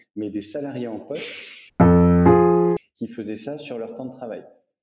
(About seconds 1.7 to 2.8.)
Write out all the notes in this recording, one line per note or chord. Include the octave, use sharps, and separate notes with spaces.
F2 A4
F3 G#4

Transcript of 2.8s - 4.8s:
qui faisaient ça sur leur temps de travail.